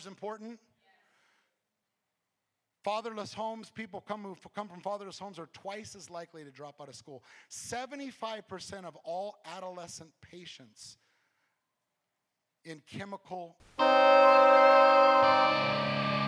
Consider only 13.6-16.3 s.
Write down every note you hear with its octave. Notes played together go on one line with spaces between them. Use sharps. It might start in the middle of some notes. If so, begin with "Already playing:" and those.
C4 D#4 C5 C#5
C#2 D5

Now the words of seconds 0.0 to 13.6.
important? Fatherless homes, people come who come from fatherless homes are twice as likely to drop out of school. 75% of all adolescent patients in chemical